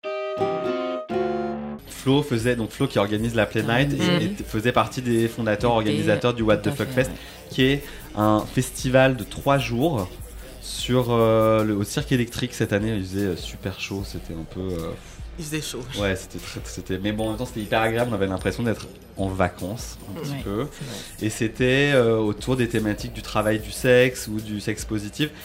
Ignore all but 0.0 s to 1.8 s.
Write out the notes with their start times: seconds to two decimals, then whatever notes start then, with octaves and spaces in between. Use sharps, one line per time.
0.05 G4 D#5
0.38 C#3 E3 F3 G4
0.64 C4 F4 F#4 A4 F#5
1.10 D2 A3 D#4 F4 F#4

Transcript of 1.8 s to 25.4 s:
Flo faisait donc Flo qui organise la Play Night et, et t- faisait partie des fondateurs organisateurs du What the Fuck fait, Fest, ouais. qui est un festival de trois jours sur euh, le au cirque électrique cette année. Il faisait euh, super chaud, c'était un peu euh, Il faisait chaud. ouais, c'était très c'était mais bon en même temps c'était hyper agréable. On avait l'impression d'être en vacances un petit Ouais, peu. Et c'était euh, autour des thématiques du travail du sexe ou du sexe positif.